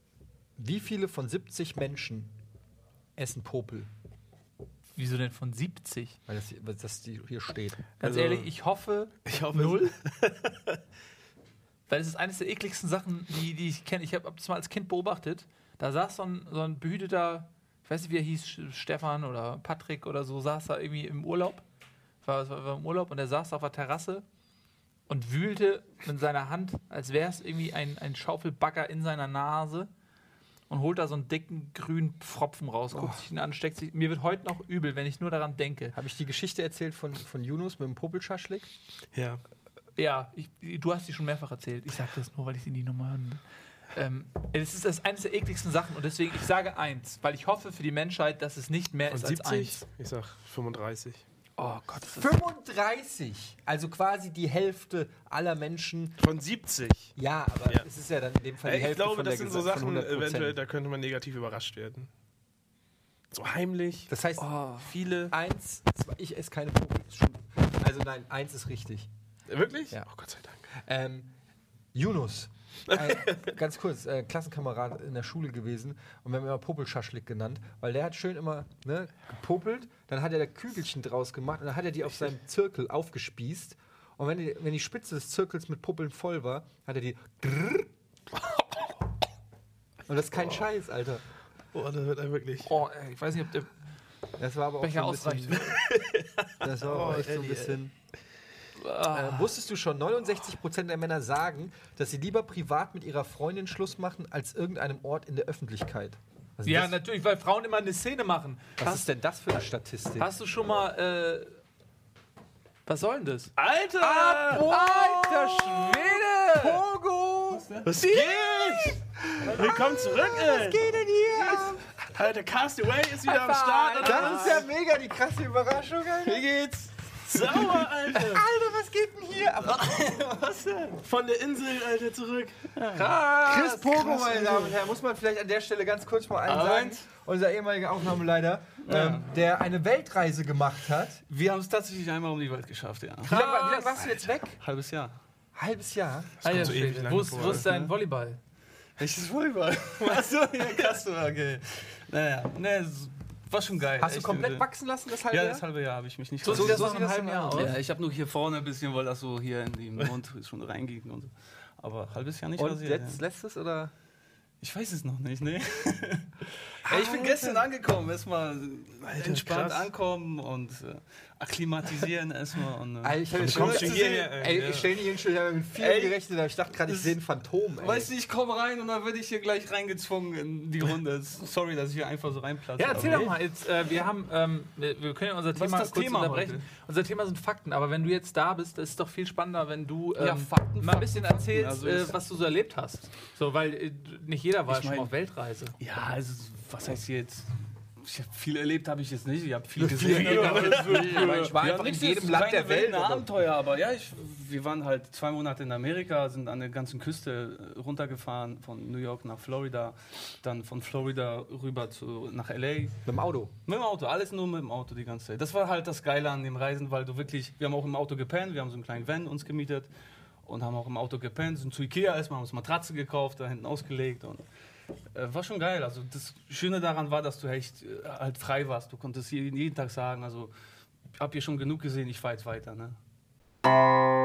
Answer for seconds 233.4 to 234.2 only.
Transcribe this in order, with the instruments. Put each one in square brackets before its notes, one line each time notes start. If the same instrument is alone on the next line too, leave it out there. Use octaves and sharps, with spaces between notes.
[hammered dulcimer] C3 B5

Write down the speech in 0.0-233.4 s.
wie viele von 70 Menschen essen Popel? Wieso denn von 70? Weil das, hier- weil das hier steht. Ganz Also- ehrlich, ich hoffe, Ich hoffe, Null. Weil es ist eines der ekligsten Sachen, die, die ich kenne. Ich habe das mal als Kind beobachtet. Da saß so ein, so ein behüteter, ich weiß nicht, wie er hieß, Stefan oder Patrick oder so, saß da irgendwie im Urlaub. War, war, war im Urlaub und er saß auf der Terrasse und wühlte mit seiner Hand, als wäre es irgendwie ein, ein Schaufelbagger in seiner Nase und holt da so einen dicken grünen Pfropfen raus, guckt sich ihn an, steckt sich. Mir wird heute noch übel, wenn ich nur daran denke. Habe ich die Geschichte erzählt von, von Yunus mit dem Popelschaschlik? Ja. Ja, ich, du hast die schon mehrfach erzählt. Ich sage das nur, weil ich sie nie nochmal hören will. Ähm, es ist das eines der ekligsten Sachen und deswegen, ich sage eins, weil ich hoffe für die Menschheit, dass es nicht mehr Von ist als 70? eins. Ich sag 35. Oh Gott, das ist 35! Also quasi die Hälfte aller Menschen. Von 70? Ja, aber Ja. es ist ja dann in dem Fall die ich Hälfte glaube, von das der sind so Gesa- von Sachen, 100%. eventuell, da könnte man negativ überrascht werden. So heimlich. Das heißt, viele. eins, zwei, ich esse keine schon- Also nein, eins ist richtig. Wirklich? Ja. Oh Gott sei Dank. Ähm, Yunus. Ein, ganz kurz, äh, Klassenkamerad in der Schule gewesen und wir haben ihn immer Popelschaschlik genannt, weil der hat schön immer ne, gepopelt, dann hat er da Kügelchen draus gemacht und dann hat er die auf seinem Zirkel aufgespießt und wenn die, wenn die Spitze des Zirkels mit Puppeln voll war, hat er die grrr. und das ist kein Scheiß, Alter. Oh, das wird einem wirklich. Oh, ey, ich weiß nicht, ob der Das war aber auch Becher so ein bisschen, ausreicht. Das war auch Oh, echt so ein bisschen. Ah. Äh, wusstest du schon, 69% der Männer sagen, dass sie lieber privat mit ihrer Freundin Schluss machen, als irgendeinem Ort in der Öffentlichkeit? Was ist Ja, das, natürlich, weil Frauen immer eine Szene machen. was Hast, ist denn das für eine Statistik? hast du schon mal. Äh, was soll denn das? Alter! Alter Schwede! Pogo! Was geht? Willkommen zurück, ey! Was geht denn hier? Alter, Castaway ist wieder am Start. oder Das ist ja mega die krasse Überraschung, Alter. Wie geht's? Sauer, Alter! Alter, was geht denn hier? Aber Was denn? Von der Insel, Alter, zurück. Chris Pogo, meine Damen und Herren, muss man vielleicht an der Stelle ganz kurz mal einen sagen. Unser ehemaliger Aufnahmeleiter, ähm, der eine Weltreise gemacht hat. Wir haben es tatsächlich einmal um die Welt geschafft, ja. Wie lange, war- wie lange warst du jetzt weg? Halbes Jahr. Halbes Jahr. Alter so lange Wo wo ist dein Volleyball? Welches Volleyball? Achso, ja, krass, okay. Naja, ne, es war schon geil. Hast du komplett irgendwie. wachsen lassen, das halbe Ja, Jahr? das halbe Jahr habe ich mich nicht So so sieht das nach einem halben Jahr aus. Ja, ich habe nur hier vorne ein bisschen, weil das so hier in den Mund schon reinging und so. Aber halbes Jahr nicht Und rasiert, jetzt ja. lässt es oder? Ich weiß es noch nicht, ne? Ey, ich bin gestern angekommen, erstmal entspannt krass. ankommen und äh, akklimatisieren erstmal. Und, äh, Ey, ich, hab Du schon hierher, ey, ey, ja. ich stelle Jungs schon, ich habe mit viel Ey, gerechnet, aber ich dachte gerade, ich sehe ein Phantom. Ey. Weißt du, ich komme rein und dann werde ich hier gleich reingezwungen in die Runde. Sorry, dass ich hier einfach so reinplatze. Ja, erzähl doch mal. Jetzt, äh, wir haben, ähm, wir können ja unser Thema das kurz Thema unterbrechen. heute? Unser Thema sind Fakten, aber wenn du jetzt da bist, ist es doch viel spannender, wenn du ähm, Ja, Fakten, mal ein bisschen Fakten, erzählst, also äh, was du so erlebt hast. So, weil äh, nicht jeder war Ich schon mein- auf Weltreise. Ja, also, was heißt jetzt? Ich hab viel erlebt habe ich jetzt nicht. Ich habe viel gesehen. Ich war einfach in jedem ist Land der Welt. oder? Abenteuer, aber ja, ich, wir waren halt zwei Monate in Amerika, sind an der ganzen Küste äh, runtergefahren, von New York nach Florida, dann von Florida rüber zu, nach LA. Mit dem Auto. Mit dem Auto, alles nur mit dem Auto die ganze Zeit. Das war halt das Geile an dem Reisen, weil du wirklich, wir haben auch im Auto gepennt, wir haben so einen kleinen Van uns gemietet und haben auch im Auto gepennt, sind zu Ikea erstmal, haben uns Matratze gekauft, da hinten ausgelegt und äh, war schon geil. Also das Schöne daran war, dass du echt äh, halt frei warst. Du konntest jeden, jeden Tag sagen, also ich habe hier schon genug gesehen, ich fahre jetzt weiter. Ne?